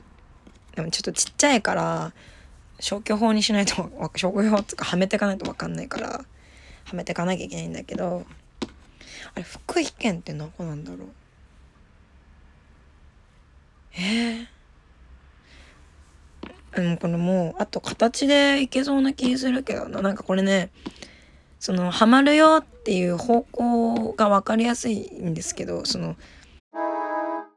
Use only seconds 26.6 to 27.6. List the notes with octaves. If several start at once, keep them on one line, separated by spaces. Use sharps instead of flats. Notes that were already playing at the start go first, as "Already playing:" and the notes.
A3 D#4 E4 G#4